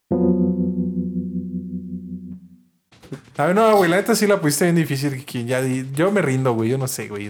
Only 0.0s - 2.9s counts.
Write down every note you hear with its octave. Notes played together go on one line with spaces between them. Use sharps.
F2 F3 F#3 B3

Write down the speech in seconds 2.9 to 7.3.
A ver, no, güey, la neta sí la pusiste bien difícil. Que ya di- yo me rindo, güey. Yo no sé, güey.